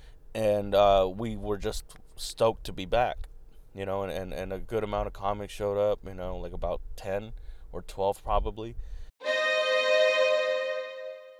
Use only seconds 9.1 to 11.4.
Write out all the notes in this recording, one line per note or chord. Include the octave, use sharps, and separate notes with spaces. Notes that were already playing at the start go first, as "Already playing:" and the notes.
C5 D#5